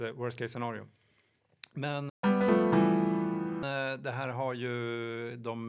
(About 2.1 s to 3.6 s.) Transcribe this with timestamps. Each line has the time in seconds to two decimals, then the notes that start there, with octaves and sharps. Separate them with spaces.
2.23 G3 B3
2.40 B3
2.48 F3 A3
2.72 E3 G3